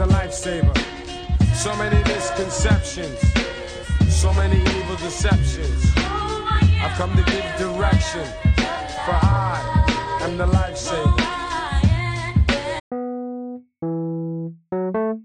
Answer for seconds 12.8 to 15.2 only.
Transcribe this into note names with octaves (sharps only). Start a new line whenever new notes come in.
B3
E3
F#3
A3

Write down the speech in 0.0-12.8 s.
the lifesaver. So many misconceptions. So many evil deceptions. I've come to give direction. For I am the lifesaver.